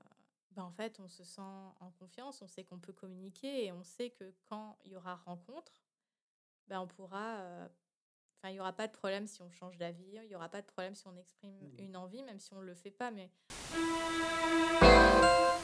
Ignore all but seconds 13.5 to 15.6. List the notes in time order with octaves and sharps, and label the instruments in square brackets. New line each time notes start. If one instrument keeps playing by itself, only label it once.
[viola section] E4
[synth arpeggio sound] A1 B4 D6 [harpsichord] G2 A3 B3 [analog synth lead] C5
[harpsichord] F5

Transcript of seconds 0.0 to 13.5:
bah, en fait, on se sent en confiance, on sait qu'on peut communiquer et on sait que quand il y aura rencontre, bah, on pourra. Enfin, il n'y aura pas de problème si on change d'avis, il n'y aura pas de problème si on exprime Mhm. une envie, même si on ne le fait pas, mais